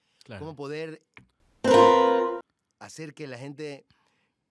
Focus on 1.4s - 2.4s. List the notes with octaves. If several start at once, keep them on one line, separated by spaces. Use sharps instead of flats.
C4 F4 A#4 B4